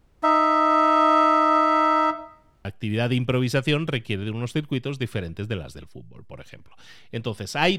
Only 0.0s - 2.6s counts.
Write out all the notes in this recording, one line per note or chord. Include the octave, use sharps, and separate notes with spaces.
D#4 E5